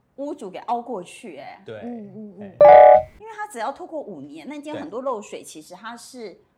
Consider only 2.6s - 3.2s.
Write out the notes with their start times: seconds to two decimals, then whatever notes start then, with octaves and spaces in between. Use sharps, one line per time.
2.61 D5
2.65 G#5
2.69 F#5
2.72 D#5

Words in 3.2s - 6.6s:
因为他只要拖过五年，那间很多漏水，其实它是